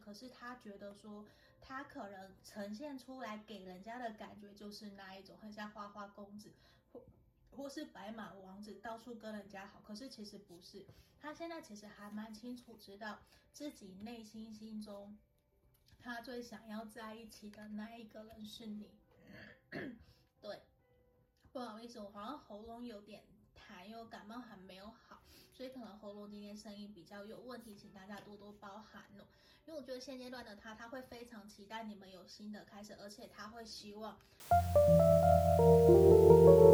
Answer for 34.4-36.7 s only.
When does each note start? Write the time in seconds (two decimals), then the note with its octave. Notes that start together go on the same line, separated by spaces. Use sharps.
34.51 F2 F5
34.76 D5
34.88 E3
35.00 E5
35.23 F2 F5
35.59 E3 A#4
35.89 F4
35.94 F2 G4
36.12 A4
36.30 E3 A#4
36.47 C#5
36.58 A4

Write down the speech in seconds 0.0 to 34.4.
可是他觉得说，他可能呈现出来给人家的感觉就是那一种，很像花花公子，或或是白马王子，到处跟人家好。可是其实不是，他现在其实还蛮清楚知道自己内心心中，他最想要在一起的那一个人是你。对，不好意思，我好像喉咙有点痰，因为感冒还没有好，所以可能喉咙今天声音比较有问题，请大家多多包涵哦。因为我觉得现阶段的他，他会非常期待你们有新的开始，而且他会希望